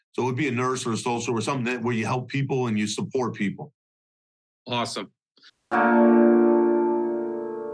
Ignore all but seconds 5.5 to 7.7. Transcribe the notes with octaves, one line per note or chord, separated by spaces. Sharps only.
A#2 D3 A3 A#3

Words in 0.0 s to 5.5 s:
So it would be a nurse or a social or something that where you help people and you support people. Awesome.